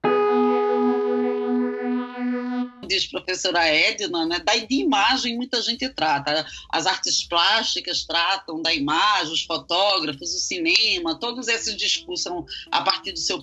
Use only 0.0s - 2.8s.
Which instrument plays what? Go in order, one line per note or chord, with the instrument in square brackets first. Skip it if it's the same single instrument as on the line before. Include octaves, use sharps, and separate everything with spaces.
[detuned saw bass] B3 [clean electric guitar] G#4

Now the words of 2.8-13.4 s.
diz a professora Edna, né, de imagem muita gente trata. As artes plásticas tratam da imagem, os fotógrafos, o cinema, todos esses discursos a partir do seu